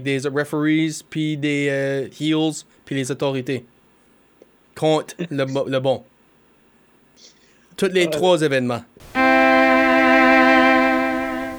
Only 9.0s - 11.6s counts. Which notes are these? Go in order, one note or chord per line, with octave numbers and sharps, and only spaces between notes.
C4 E4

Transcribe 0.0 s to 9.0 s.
des referees, puis des euh, heels, puis les autorités contre le, le bon. Tous les Ouais. trois événements.